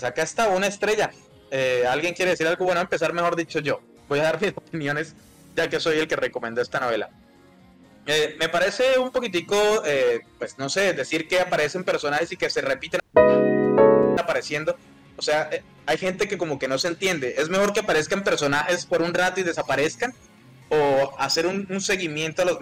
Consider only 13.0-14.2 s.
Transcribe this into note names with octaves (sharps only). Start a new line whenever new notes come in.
C#3 G#3 B3 D#4 F#4 B4 D#5
A4 C#5